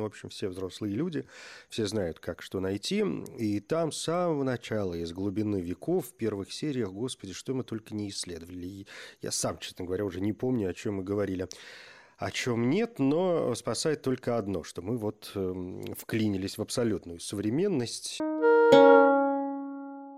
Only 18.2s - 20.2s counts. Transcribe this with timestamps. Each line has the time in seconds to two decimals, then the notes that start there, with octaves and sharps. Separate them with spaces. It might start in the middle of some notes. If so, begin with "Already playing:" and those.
Already playing: D#4
18.41 A#4
18.72 C#4